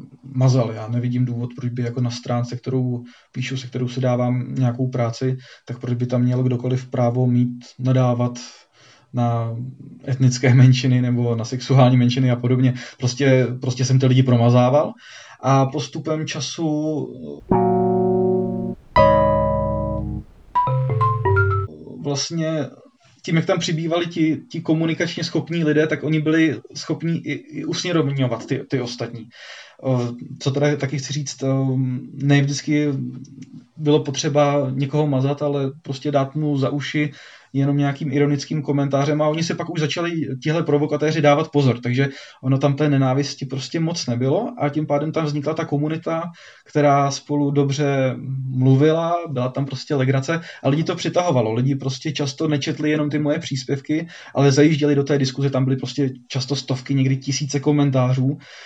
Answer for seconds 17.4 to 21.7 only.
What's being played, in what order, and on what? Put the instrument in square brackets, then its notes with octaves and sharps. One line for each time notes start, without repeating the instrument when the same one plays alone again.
[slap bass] A#2 F#3 [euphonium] F#4
[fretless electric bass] C2 G#2 D#3 [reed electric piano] C#5 D#5 B5
[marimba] B5
C3
A2
C6
G2
F6
E6